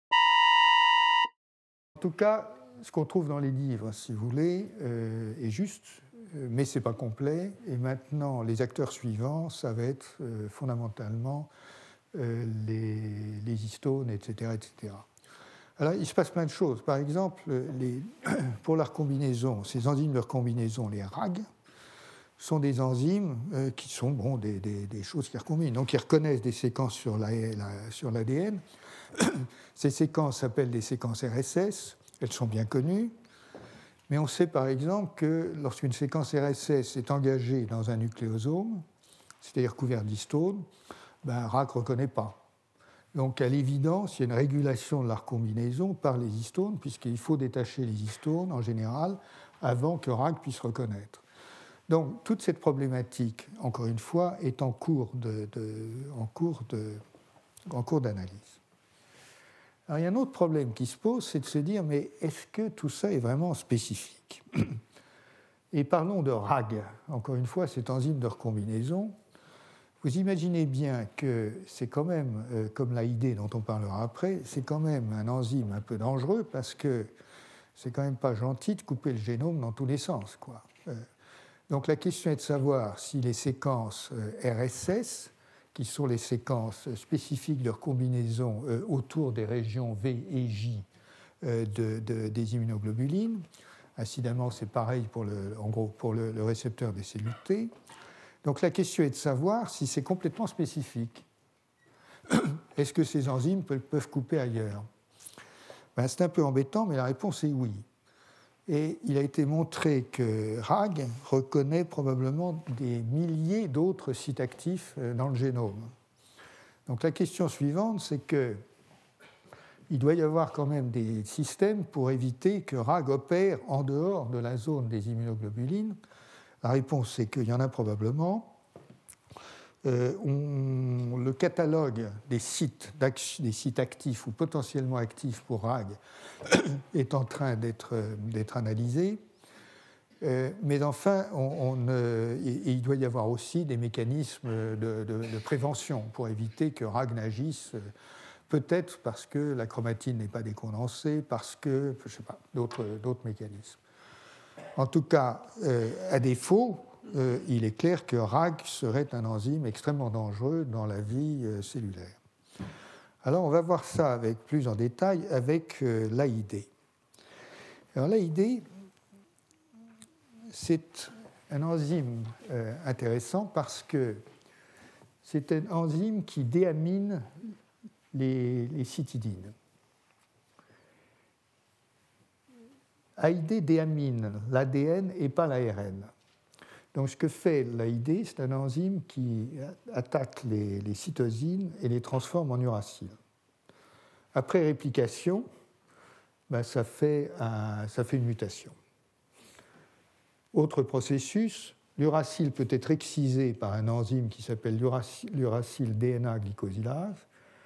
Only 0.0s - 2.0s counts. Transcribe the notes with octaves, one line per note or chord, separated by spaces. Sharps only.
A#5 B5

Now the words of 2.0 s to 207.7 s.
tout cas, ce qu'on trouve dans les livres, si vous voulez, est juste euh, mais ce n'est pas complet. Et maintenant, les acteurs suivants, ça va être euh, fondamentalement euh, les, histones, etc., etc. Alors, il se passe plein de choses. Par exemple, pour la recombinaison, ces enzymes de recombinaison, les RAG, sont des enzymes qui sont bon, des, choses qui recombinent. Donc, ils reconnaissent des séquences sur l'ADN. Ces séquences s'appellent des séquences RSS. Elles sont bien connues. Mais on sait par exemple que lorsqu'une séquence RSS est engagée dans un nucléosome, c'est-à-dire couvert d'histones, ben, RAC ne reconnaît pas. Donc, à l'évidence, il y a une régulation de la recombinaison par les histones, puisqu'il faut détacher les histones en général avant que RAC puisse reconnaître. Donc, toute cette problématique, encore une fois, est en cours d'analyse. Alors, il y a un autre problème qui se pose, c'est de se dire, mais est-ce que tout ça est vraiment spécifique? Et parlons de RAG, encore une fois, cette enzyme de recombinaison. Vous imaginez bien que c'est quand même, euh, comme l'AID dont on parlera après, c'est quand même un enzyme un peu dangereux parce que c'est quand même pas gentil de couper le génome dans tous les sens. Quoi. Euh, donc la question est de savoir si les séquences euh, RSS qui sont les séquences spécifiques de recombinaison euh, autour des régions V et J euh, des immunoglobulines. Incidemment, c'est pareil pour le, récepteur des cellules T. Donc la question est de savoir si c'est complètement spécifique. Est-ce que ces enzymes peuvent couper ailleurs? Ben, C'est un peu embêtant, mais la réponse est oui. Et il a été montré que RAG reconnaît probablement des milliers d'autres sites actifs euh, dans le génome. Donc la question suivante, c'est que il doit y avoir quand même des systèmes pour éviter que RAG opère en dehors de la zone des immunoglobulines. La réponse, c'est qu'il y en a probablement. Euh, le catalogue des sites, actifs ou potentiellement actifs pour RAG est en train d'être analysé. Euh, mais enfin, il doit y avoir aussi des mécanismes de, prévention pour éviter que RAG n'agisse, peut-être parce que la chromatine n'est pas décondensée, parce que, je ne sais pas, d'autres mécanismes. En tout cas, euh, à défaut, euh, il est clair que RAG serait un enzyme extrêmement dangereux dans la vie euh, cellulaire. Alors on va voir ça avec plus en détail avec euh, l'AID. Alors l'AID, c'est un enzyme intéressant parce que c'est un enzyme qui déamine les, les cytidines. AID déamine l'ADN et pas l'ARN. Donc ce que fait l'AID, c'est un enzyme qui attaque les, cytosines et les transforme en uracile. Après réplication, ben, ça, fait une mutation. Autre processus, l'uracile peut être excisé par un enzyme qui s'appelle l'uracile DNA glycosylase,